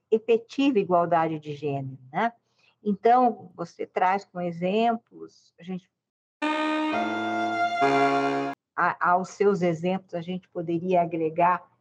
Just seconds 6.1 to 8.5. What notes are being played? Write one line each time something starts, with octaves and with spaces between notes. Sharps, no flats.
D#4
A2 F5
C#3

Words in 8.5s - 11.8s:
a, aos seus exemplos, a gente poderia agregar